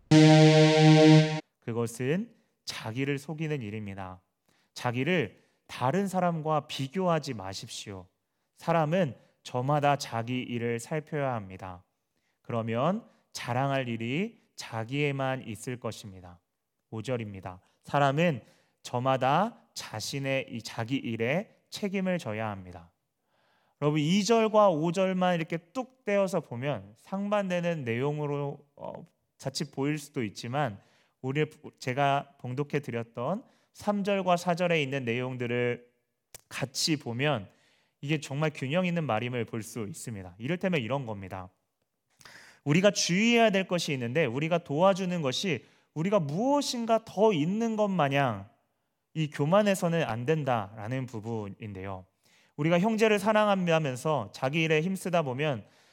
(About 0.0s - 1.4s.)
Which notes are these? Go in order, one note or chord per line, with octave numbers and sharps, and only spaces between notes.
D#3